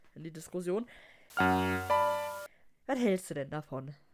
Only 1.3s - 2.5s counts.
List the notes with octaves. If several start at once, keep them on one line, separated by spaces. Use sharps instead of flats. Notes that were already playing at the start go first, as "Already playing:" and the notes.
F#2 F#5 F6
D5 A5 B5